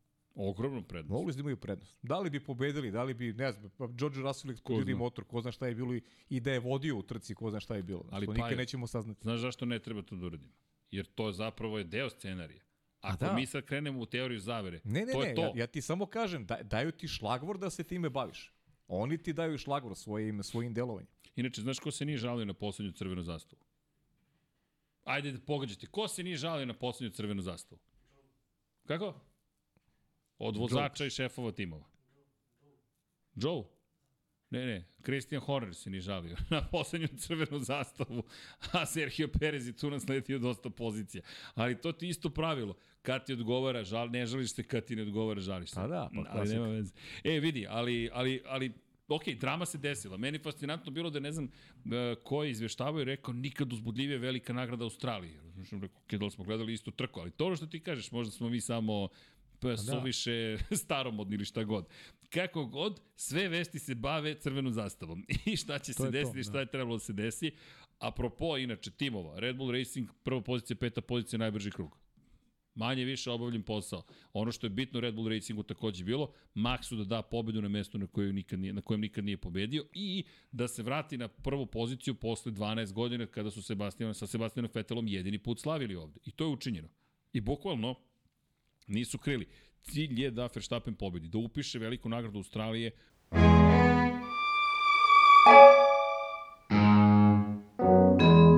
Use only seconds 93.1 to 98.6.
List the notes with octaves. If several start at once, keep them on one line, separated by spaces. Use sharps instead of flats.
E2 G#3 G#4
B3
D6
C#5 E5 G#5
G#2
F#2 F#3 B3
E2 G#3 B3 G#4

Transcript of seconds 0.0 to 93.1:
ogromnu prednost. Mogli su da imaju prednost. Da li bi pobedili, da li bi, ne znam, pa George Russell eksplodirali zna. motor, ko zna šta je bilo i, i da je vodio u trci, ko zna šta je bilo. Ali to pa nikad je- nećemo saznati. Znaš zašto ne treba to da uradimo? Jer to je zapravo je deo scenarija. Ako da. mi sad krenemo u teoriju zavere, Ne, ne, to ne, je to. Ja, ja ti samo kažem, da, daju ti šlagvor da se time baviš. Oni ti daju šlagvor svojim, svojim delovanjem. Inače, znaš ko se nije žalio na poslednju crvenu zastavu? Ajde da pogađate. Ko se nije žalio na poslednju crvenu zastavu? Kako? Od vozača i šefova timova. Joe? Ne, ne, Christian Horner se nije žalio na poslednju crvenu zastavu, a Sergio Perez je tu nasledio dosta pozicija. Ali to ti isto pravilo. Kad ti odgovara, žal, ne žališ se, kad ti ne odgovara, žališ se. Pa da, pa ali nema veze. E, vidi, ali, ali, ali ok, drama se desila. Meni je fascinantno bilo da ne znam e, ko je izveštavao i rekao nikad uzbudljivije velika nagrada Australije. Sam rekao, okay, da smo gledali istu trku, ali to što ti kažeš, možda smo mi samo pa, suviše staromodni ili šta god. Kako god, sve vesti se bave crvenom zastavom. I šta će se je to, desiti, da. šta je trebalo da se desi. Apropo, inače, timova, Red Bull Racing, prva pozicija, peta pozicija, najbrži krug manje više obavljen posao. Ono što je bitno Red Bull Racingu takođe bilo, Maxu da da pobedu na mestu na, kojem nikad nije, na kojem nikad nije pobedio i da se vrati na prvu poziciju posle 12 godina kada su Sebastian, sa Sebastianom Vettelom jedini put slavili ovde. I to je učinjeno. I bukvalno nisu krili. Cilj je da Verstappen pobedi, da upiše veliku nagradu Australije